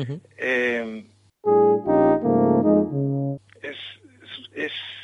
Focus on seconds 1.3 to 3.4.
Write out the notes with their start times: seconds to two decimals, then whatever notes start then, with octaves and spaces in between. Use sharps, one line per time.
1.46 A2 G3 D4 G#4
1.85 A#1 C#4 D#4 F4 G4
2.23 G#2 C#3 F3 A3 A#3
2.63 F2 G#3 D#4
2.92 C#3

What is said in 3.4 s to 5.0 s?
es, es